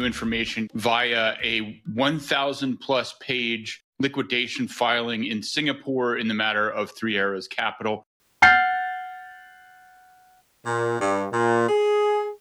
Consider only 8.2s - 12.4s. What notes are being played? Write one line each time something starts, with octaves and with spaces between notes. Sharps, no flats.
F#5 F6 G6 A6 C7
A#2
G2
A#2
G#4